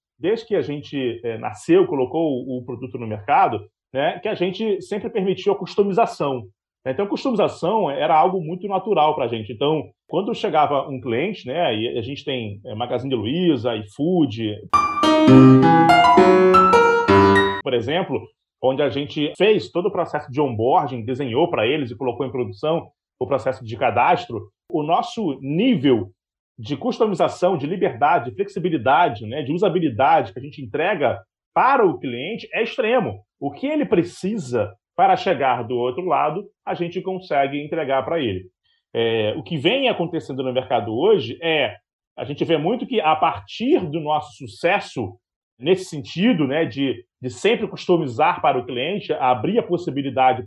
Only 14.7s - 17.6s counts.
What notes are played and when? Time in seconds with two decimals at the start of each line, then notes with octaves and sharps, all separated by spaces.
14.74 D6
15.03 D#4
15.27 C3
15.62 E3
15.89 F5
16.04 B5
16.17 F#3
16.54 E6
16.73 A#4
17.08 G2
17.35 A#6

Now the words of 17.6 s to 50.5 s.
por exemplo, onde a gente fez todo o processo de onboarding, desenhou para eles e colocou em produção o processo de cadastro, o nosso nível de customização, de liberdade, de flexibilidade, né, de usabilidade que a gente entrega para o cliente é extremo. O que ele precisa para chegar do outro lado, a gente consegue entregar para ele. É, o que vem acontecendo no mercado hoje é a gente vê muito que a partir do nosso sucesso nesse sentido, né, de, de sempre customizar para o cliente, abrir a possibilidade